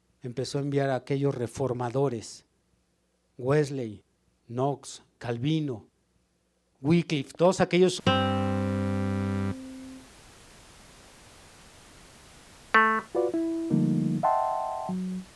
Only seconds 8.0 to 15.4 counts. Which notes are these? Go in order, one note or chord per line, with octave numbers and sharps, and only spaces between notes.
G2 C4
A3
F4 F#4 B4 D5
E4
D3 F3 G3 A3 A#3 D#4
D#5 E5 F#5 G5 A5 C6
F#3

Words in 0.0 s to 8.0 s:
empezó a enviar a aquellos reformadores, Wesley, Knox, Calvino, Wycliffe, todos aquellos